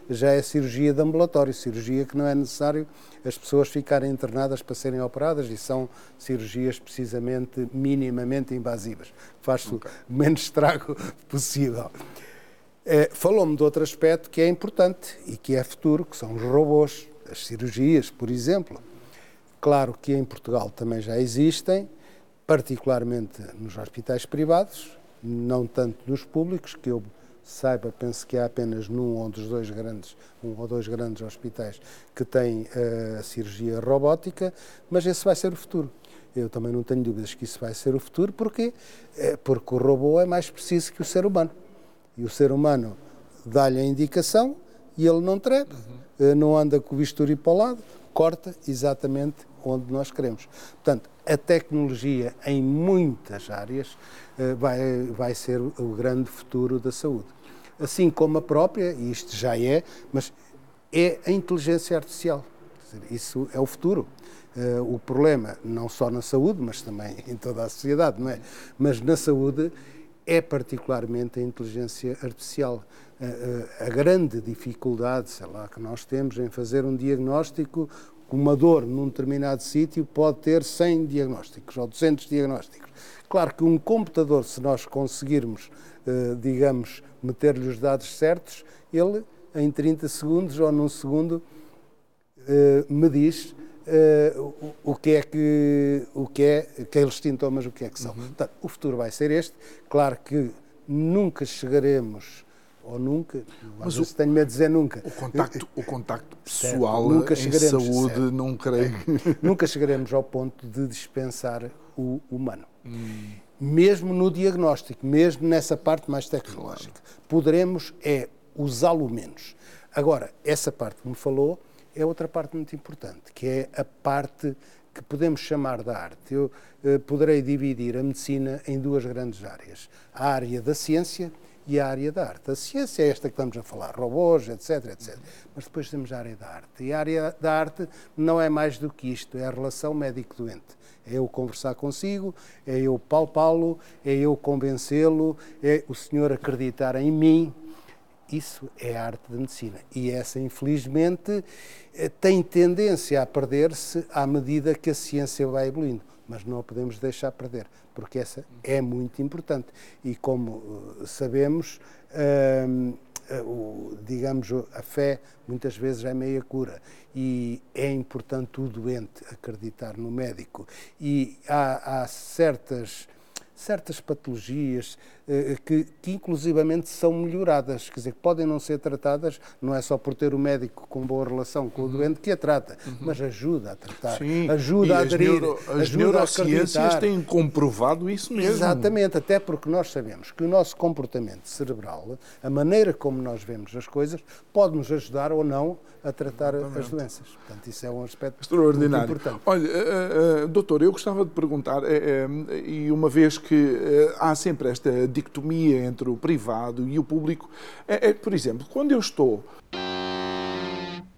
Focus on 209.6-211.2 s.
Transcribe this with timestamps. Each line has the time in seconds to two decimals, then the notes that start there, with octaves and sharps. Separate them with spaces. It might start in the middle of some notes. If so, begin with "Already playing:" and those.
209.74 F#2 F4 G5
210.56 F3